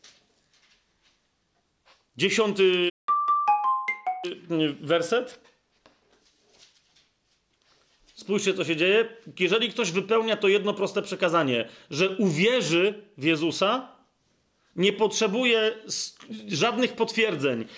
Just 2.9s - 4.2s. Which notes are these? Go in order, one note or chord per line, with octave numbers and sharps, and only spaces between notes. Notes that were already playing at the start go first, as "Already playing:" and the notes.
D6
D6
G#5
C6
C7
F#5